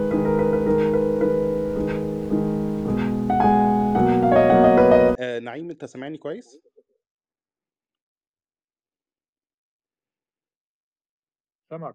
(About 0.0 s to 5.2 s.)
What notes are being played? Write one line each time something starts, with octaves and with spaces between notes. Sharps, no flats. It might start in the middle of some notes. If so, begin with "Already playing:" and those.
Already playing: D#3 G#3 B4
D#3 G#3 B4
A#4
B4
B4
D#3 G#3 A#4
B4
D#3 G#3 B4
D#3 G#3
D#3 G#3
B2 G#3
F#5
B2 G#3 G#5
B2 F#3 A#3 F#5
F5
C#5
D#5
B2 F#3 A#3 F#5
D#5
B4
D#5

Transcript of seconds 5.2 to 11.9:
آه، نعيم أنت سامعني كويس؟ سامعك